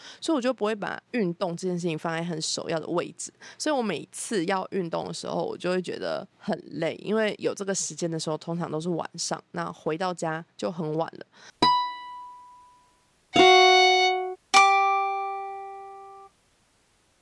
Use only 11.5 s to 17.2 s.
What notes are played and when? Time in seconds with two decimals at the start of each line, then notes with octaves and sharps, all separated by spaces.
11.62 B5
13.36 F#4 F5 F#5
14.54 G4 D6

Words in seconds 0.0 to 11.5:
所以我就不会把运动这件事情放在很首要的位置。所以我每次要运动的时候，我就会觉得很累，因为有这个时间的时候，通常都是晚上，那回到家就很晚了，